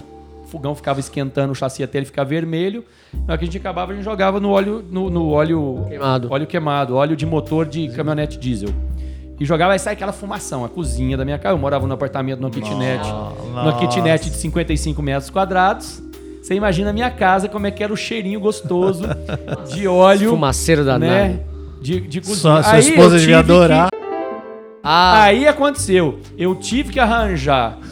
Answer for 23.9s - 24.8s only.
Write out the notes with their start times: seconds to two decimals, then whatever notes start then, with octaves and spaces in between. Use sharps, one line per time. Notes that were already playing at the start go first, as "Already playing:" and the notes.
23.92 A4
24.02 G4
24.12 E4
24.21 C5
24.31 A3